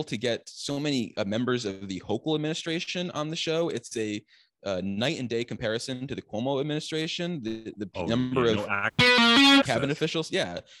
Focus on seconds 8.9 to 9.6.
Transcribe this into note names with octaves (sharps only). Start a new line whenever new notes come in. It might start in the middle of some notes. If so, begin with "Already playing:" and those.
B3
A#3
C#4